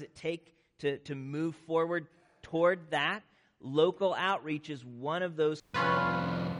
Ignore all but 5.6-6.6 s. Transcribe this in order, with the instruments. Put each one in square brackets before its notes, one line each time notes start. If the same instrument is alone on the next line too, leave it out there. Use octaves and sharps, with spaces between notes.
[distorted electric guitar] C2 F2 [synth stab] C#4 F4 B4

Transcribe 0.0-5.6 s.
it take to, to move forward toward that? Local outreach is one of those